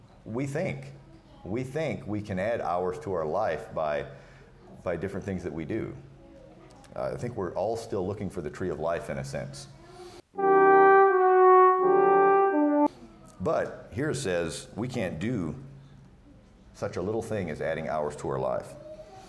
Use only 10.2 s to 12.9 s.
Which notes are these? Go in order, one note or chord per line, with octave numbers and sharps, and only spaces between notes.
F#2 D#3 F#3 G4
F#4
F2 D3 F#3 G4
D4